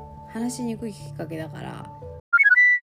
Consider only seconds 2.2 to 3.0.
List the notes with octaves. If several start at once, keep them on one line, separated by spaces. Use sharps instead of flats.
F6
C#7
G#6
F#6
B6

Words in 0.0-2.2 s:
話しにくいきっかけだから